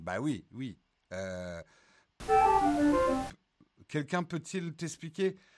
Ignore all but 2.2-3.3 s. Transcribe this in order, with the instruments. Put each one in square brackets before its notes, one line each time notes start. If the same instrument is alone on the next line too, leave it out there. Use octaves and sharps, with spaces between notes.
[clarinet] A4 [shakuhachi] G5
[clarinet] G4 [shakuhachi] A5
[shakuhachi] G5
[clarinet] D4 [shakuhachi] F5
[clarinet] D4 [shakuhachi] D5
[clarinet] F4 [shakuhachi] C5
[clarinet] C4 [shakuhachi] D5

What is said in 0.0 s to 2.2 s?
Bah oui, oui. Euh,